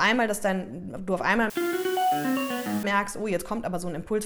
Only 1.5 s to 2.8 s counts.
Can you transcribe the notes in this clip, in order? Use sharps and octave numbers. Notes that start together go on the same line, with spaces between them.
F4
F#4
F#4
F#5
D3
C4
C#5
B3
G#2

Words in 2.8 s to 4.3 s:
merkst, oh, jetzt kommt aber so ein Impuls